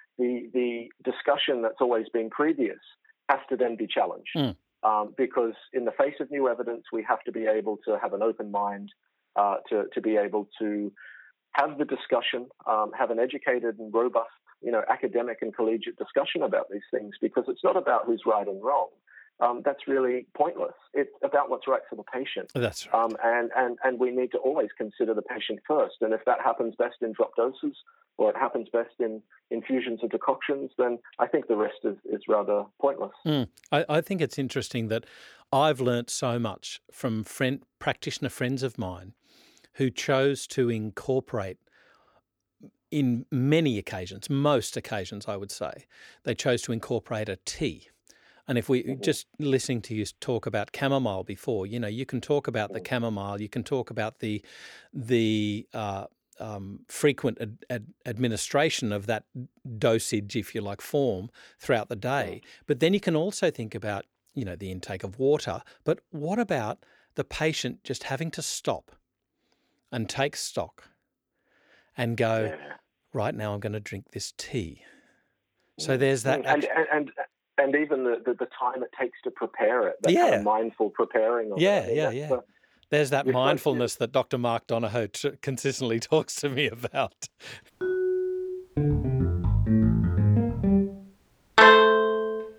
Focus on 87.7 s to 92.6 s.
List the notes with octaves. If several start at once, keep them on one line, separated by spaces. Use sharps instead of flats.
F#4
D3
D1
C3
F2
G#1
A2
A1
F2
G#2
A#3
D#1
G3
A3 C5